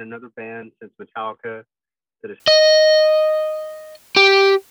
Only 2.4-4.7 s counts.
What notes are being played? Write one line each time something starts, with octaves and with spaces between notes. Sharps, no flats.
D#5
G4